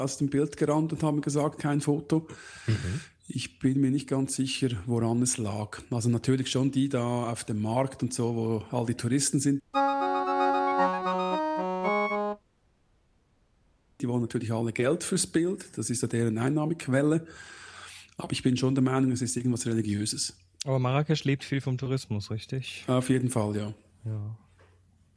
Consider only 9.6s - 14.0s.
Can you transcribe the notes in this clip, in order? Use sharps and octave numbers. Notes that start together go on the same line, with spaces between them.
C#4 D#6
D#6
F#4 D#6
D#6
C#4 E6
D#6
F#4 D#6
C#6
F#3 A#5
G#5
F#3 D#6
D#6
D#4
F#3
G#3 C#6
G#3